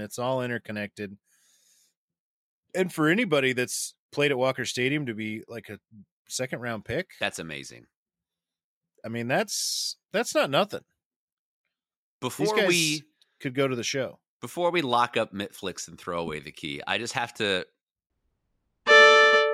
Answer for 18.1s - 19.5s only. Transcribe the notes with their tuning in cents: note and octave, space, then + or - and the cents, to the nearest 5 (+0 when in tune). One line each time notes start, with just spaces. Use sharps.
A4 +0 D5 +0